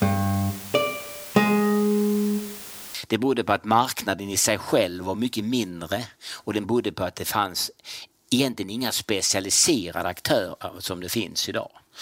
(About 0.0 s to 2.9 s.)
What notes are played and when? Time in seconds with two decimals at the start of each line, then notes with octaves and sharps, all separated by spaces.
0.02 G2
0.75 D5
1.36 G#3